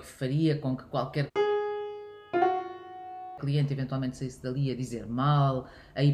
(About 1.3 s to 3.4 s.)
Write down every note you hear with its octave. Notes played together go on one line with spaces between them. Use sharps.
G#4
F4
F#4